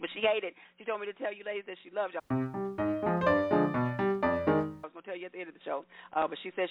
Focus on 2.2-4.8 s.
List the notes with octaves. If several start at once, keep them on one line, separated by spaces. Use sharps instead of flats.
C3
G3
G#2 D#5
F3 G#3
C5
G2 D5
D3 F3 G#3
B2
G3
F2 D5
D#3 G#3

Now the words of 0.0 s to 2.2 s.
But she hated. She told me to tell you ladies that she loves you.